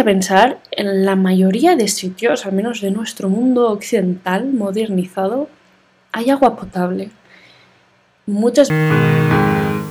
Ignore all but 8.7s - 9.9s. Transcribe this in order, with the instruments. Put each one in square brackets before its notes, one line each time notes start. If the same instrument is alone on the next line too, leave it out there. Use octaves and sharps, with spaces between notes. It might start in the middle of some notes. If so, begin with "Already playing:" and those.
Already playing: [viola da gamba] D#3
[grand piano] G#2 B2
F2 G#2